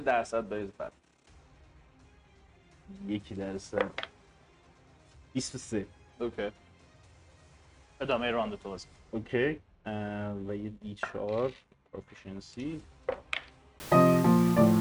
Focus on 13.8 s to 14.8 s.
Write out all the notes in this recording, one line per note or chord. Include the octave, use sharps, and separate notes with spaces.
C3 F3 D#5
A#2 F3
A2 F3 D5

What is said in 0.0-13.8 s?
درصد بریز بعد یکی درصد. 23 اوکی. ادامه راند تو اوکی. و یه دی چهار پروفیشنسی